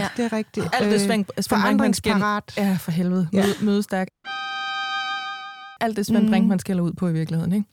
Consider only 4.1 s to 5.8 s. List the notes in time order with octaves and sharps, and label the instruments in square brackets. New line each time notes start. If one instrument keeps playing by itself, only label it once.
[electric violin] G5 D#6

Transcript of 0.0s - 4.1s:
ja. det er rigtigt. Alt det Svend, Svend Brinkmann skæld- forandringsparat. Ja, for helvede. Ja. Møde, mødestærk.